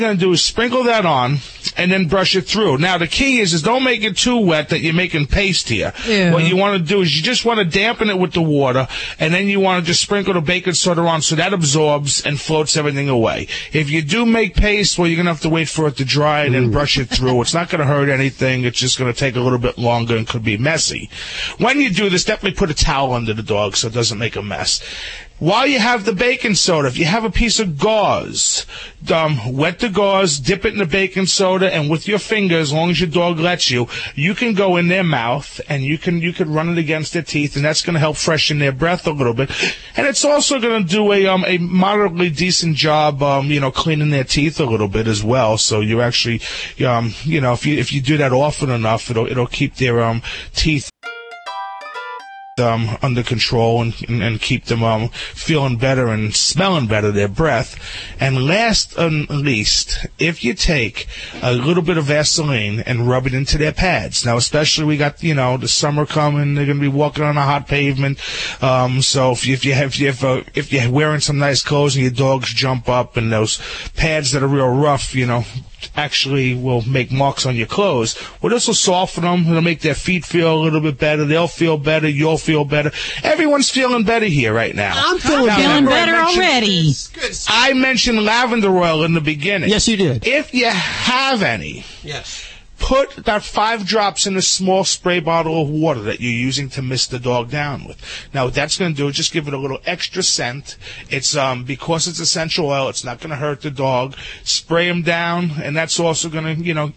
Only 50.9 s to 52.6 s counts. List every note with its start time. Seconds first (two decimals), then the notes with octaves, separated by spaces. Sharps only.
51.03 A#4 F5
51.31 F5
51.46 E5 G5 B5 D6
51.81 D5 D#6
51.94 A#4 B4 D5 A5
52.20 G5